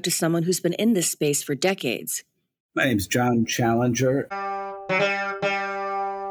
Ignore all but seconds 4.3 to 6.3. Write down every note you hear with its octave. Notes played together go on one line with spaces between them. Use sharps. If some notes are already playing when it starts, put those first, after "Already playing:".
Already playing: G3
F#3
G3
G3